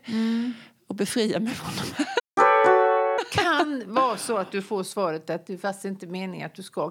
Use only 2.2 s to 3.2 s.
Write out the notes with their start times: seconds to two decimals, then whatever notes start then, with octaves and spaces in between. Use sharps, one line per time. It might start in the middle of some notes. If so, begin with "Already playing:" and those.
2.37 G4 A4 B4 C#5
2.64 F#4 B4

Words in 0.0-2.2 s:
Mm. Och befria mig från dem.